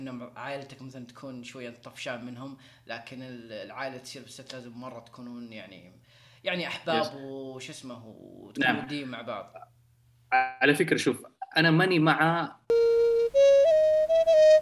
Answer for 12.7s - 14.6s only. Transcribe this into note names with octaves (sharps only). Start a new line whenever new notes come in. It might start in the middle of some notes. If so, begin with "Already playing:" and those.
Already playing: A#4
C#5
E5
D#5
E5
E5
D#5